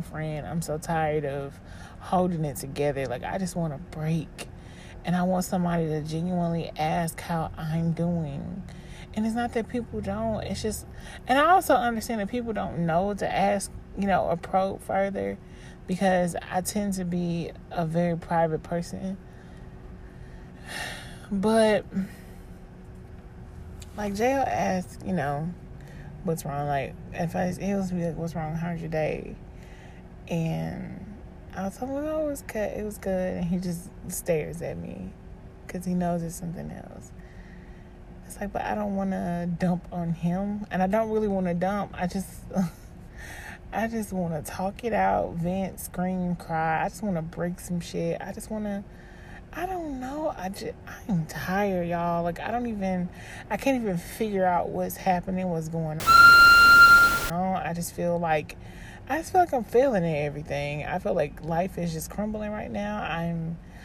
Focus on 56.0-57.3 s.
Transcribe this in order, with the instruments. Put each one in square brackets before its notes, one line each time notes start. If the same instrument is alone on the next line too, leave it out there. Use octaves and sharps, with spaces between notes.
[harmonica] F6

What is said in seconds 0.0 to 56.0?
friend. I'm so tired of holding it together. Like, I just want to break. And I want somebody to genuinely ask how I'm doing. And it's not that people don't. It's just, and I also understand that people don't know to ask, you know, or probe further because I tend to be a very private person. But like jail asked, you know, what's wrong. Like if I he was like, what's wrong? How's your day? And I was like, oh, it was good. It was good. And he just stares at me because he knows it's something else. It's like, but I don't want to dump on him, and I don't really want to dump. I just, I just want to talk it out, vent, scream, cry. I just want to break some shit. I just want to I don't know. I just I'm tired, y'all. Like I don't even I can't even figure out what's happening, what's going